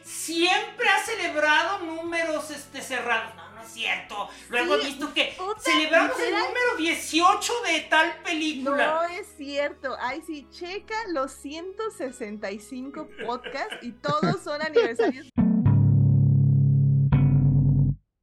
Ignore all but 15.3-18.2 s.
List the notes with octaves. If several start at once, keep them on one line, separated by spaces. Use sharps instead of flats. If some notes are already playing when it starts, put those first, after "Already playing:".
F#3 A3 B3
G#2 C#3 F#3
G1 C#3 B3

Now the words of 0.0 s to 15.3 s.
siempre ha celebrado números este, cerrados. No, no es cierto. Luego he visto que celebramos el número 18 de tal película. No es cierto. Ay, sí, checa los 165 podcasts y todos son aniversarios